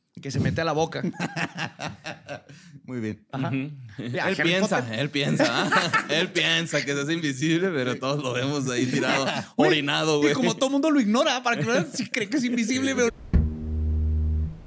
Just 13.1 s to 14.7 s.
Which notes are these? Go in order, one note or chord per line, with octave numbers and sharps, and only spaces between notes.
D#2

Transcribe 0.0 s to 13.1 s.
que se mete a la boca. Muy bien. Ajá. Él Harry piensa, Potter. él piensa, ¿ah? él piensa que se hace invisible, pero todos lo vemos ahí tirado, orinado, güey. Y como todo mundo lo ignora, para que no si cree que es invisible, pero